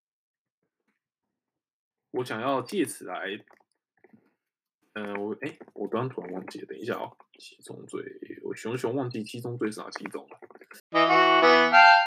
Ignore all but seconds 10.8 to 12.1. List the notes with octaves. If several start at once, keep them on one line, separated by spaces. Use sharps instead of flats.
E3 D#5
E3 F#4
E3 B3
F5 G5 A5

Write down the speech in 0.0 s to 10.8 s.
我想要借此来，呃，我哎，我刚刚突然忘记，等一下哦，七宗罪，我熊熊忘记七宗罪是哪七宗了，